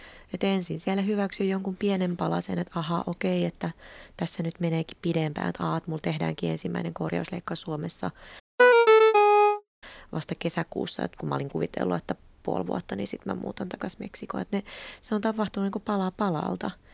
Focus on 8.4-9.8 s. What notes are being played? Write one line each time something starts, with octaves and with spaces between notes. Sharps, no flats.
B4
A#4
A4
A4
G#4